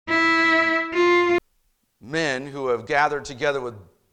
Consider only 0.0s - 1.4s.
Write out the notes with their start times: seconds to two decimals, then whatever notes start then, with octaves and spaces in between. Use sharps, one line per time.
0.09 E4
0.94 F4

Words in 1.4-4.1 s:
men who have gathered together with